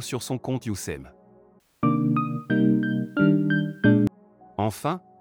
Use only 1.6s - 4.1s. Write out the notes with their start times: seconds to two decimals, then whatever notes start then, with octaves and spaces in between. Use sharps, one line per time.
1.83 C3 D#3 A#3 D4 D6
2.16 D#6
2.50 C3 G3 A#3 D#4 G6
2.83 G6
3.17 D#3 G3 D4 F6
3.50 G6
3.84 A#2 G#3 D4 G6